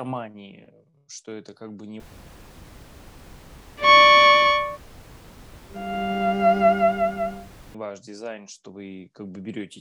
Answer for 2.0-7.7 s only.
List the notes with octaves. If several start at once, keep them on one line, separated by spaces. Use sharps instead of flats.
D5 C#6
G3 F5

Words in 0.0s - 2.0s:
мании что это как бы не